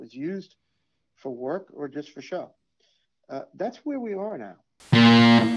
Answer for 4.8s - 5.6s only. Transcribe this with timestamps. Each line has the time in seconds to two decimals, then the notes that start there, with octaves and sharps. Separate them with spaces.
4.94 A#2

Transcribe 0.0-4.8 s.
was used for work or just for show. Uh, that's where we are now.